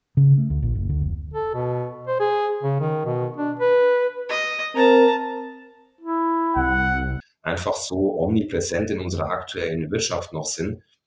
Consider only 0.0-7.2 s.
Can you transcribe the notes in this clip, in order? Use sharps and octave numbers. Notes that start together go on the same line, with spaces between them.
C#3
A3
D2
A#1
F#1
D2
F1
A4
B2
C5
G#4
C#3
D#3
B2
D4
B4
D#5
C4 A#4 A5 A#5
E4
C2 F#5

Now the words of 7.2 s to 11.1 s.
einfach so omnipräsent in unserer aktuellen Wirtschaft noch sind.